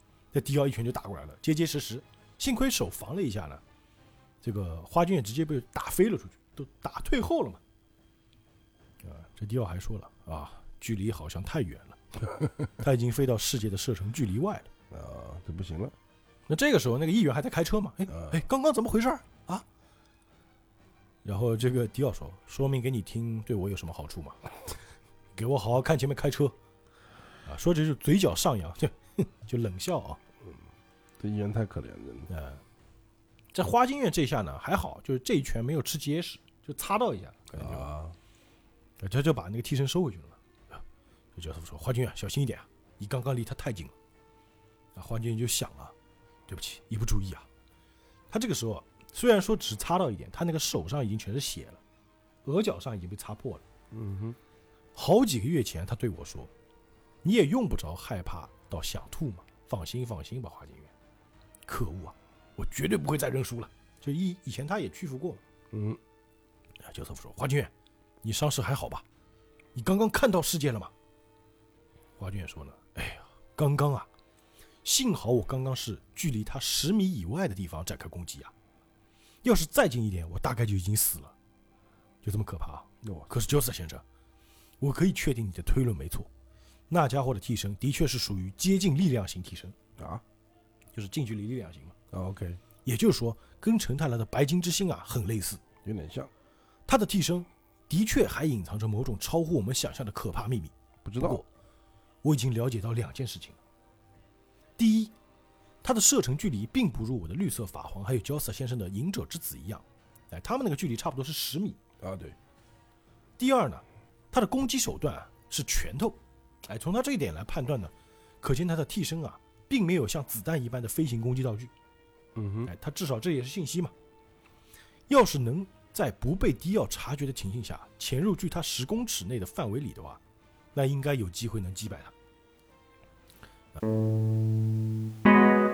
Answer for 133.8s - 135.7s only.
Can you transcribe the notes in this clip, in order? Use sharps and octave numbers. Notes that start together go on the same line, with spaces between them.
A2
G#3 B3 F#4 B4 C#5 D#5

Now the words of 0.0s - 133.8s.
这迪奥一拳就打过来了，结结实实。幸亏手防了一下呢，这个花君也直接被打飞了出去，都打退后了嘛。啊，这迪奥还说了啊，距离好像太远了，他已经飞到世界的射程距离外了。啊，这不行了，那这个时候，那个议员还在开车嘛？哎嗯哎，刚刚怎么回事啊？然后这个迪奥说：“说明给你听，对我有什么好处吗？给我好好看前面开车。”啊，说着就嘴角上扬，就就冷笑啊。这议员太可怜了，真的呃，在花京院这一下呢还好，就是这一拳没有吃结实，就擦到一下，啊，他就把那个替身收回去了嘛。啊，这教授说：“花君啊，小心一点啊，你刚刚离他太近了。”啊，花君就想了，对不起，一不注意啊。他这个时候啊虽然说只擦到一点，他那个手上已经全是血了，额角上已经被擦破了。嗯哼，好几个月前，他对我说：“你也用不着害怕到想吐嘛，放心放心吧，花京院。”可恶啊，我绝对不会再认输了。就以以前他也屈服过。嗯，啊，教授说：“花君院，你伤势还好吧？你刚刚看到世界了吗？”花君院说了：“哎呀，刚刚啊，幸好我刚刚是距离他十米以外的地方展开攻击啊，要是再近一点，我大概就已经死了。就这么可怕啊！我可是焦斯先生，我可以确定你的推论没错，那家伙的替身的确是属于接近力量型替身，啊就是近距离力量型嘛。啊，OK，也就是说，跟陈太郎的白金之星啊很类似。有点像，他的替身的确还隐藏着某种超乎我们想象的可怕秘密。不知道，我已经了解到两件事情了。第一，它的射程距离并不如我的绿色法皇还有焦色先生的隐者之子一样，哎，他们那个距离差不多是十米。啊，对，第二呢，它的攻击手段啊是拳头，哎，从他这一点来判断呢，可见他的替身啊并没有像子弹一般的飞行攻击道具，嗯哼，哎，他至少这也是信息嘛。要是能在不被迪奥察觉的情形下潜入距他十公尺内的范围里的话，那应该有机会能击败他。